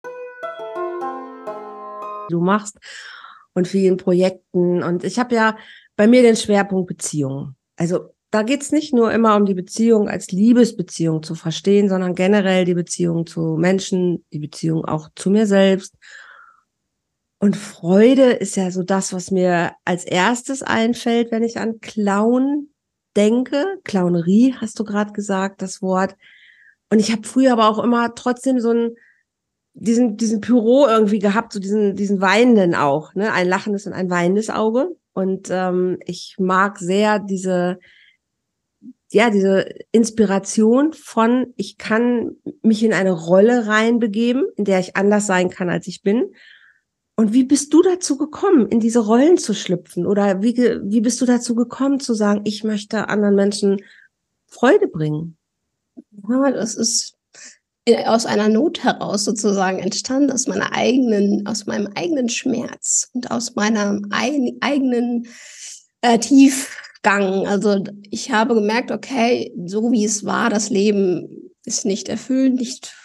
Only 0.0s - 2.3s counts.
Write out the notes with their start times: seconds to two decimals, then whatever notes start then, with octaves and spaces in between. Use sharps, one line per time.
0.04 B4
0.43 E5
0.59 A4
0.75 F4
1.01 C4
1.47 G#3
2.02 D#6